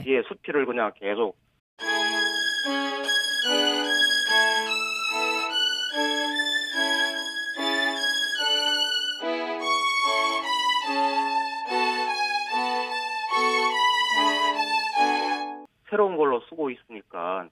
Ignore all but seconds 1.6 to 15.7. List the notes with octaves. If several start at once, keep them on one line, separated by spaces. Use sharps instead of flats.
A3 E4 G#4 G#6
C#4 G#4
G#6
B3 D4 G#4 F#6
G#6
A3 E4 A4 G#6
E6
B3 E4 A4
F#6
D4 A4 G#6
A6
C#4 E4 A4 G#6
G#6
C#4 E4 G#4 A6
G#6
D4 A4 F#6
B3 E4 G#4
C#6
C#4 E4 A4
B5
C#4 G#4 A5
B3 F#4 A4 A5
G#5
B3 F#4 A4 A5
A5
B3 F#4 A4 C#6
B5
A3 D4 G#4
A5
B3 D4 F#4 A4 G#5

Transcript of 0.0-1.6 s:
뒤에 수필을 그냥 계속